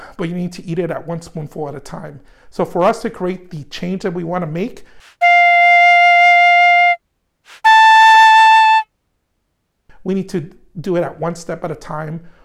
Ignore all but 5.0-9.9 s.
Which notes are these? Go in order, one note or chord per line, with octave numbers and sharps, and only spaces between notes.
F5
A5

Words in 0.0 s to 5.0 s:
but you need to eat it at one spoonful at a time. So, for us to create the change that we want to make,